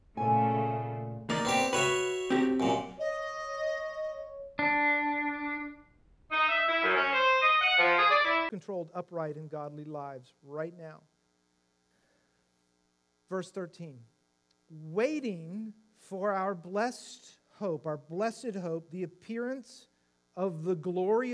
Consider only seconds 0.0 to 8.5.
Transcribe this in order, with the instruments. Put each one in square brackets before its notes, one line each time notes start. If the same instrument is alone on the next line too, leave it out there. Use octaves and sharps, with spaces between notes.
[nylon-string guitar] A#2 G#5 [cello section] C#3 A3
[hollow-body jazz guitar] A#3 D5 [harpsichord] D#4
[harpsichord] B3 C4 G4
[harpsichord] F#4 C#5 E5 [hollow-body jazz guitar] B4
[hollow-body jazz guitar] C4 G4
[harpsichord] F#2 A#2
[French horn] C#5 [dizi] D#5
[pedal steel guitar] D4
[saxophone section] D#4
E5
E4
F#2
C#4
C5
D#5
F#5
F3
G#4
D5
E4